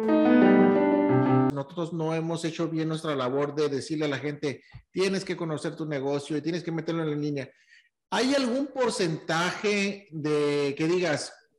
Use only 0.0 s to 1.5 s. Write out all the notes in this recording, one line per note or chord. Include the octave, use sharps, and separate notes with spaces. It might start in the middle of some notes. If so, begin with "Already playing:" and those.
Already playing: A3
D#4
B3
G3
G3
D4
D4
C3
C3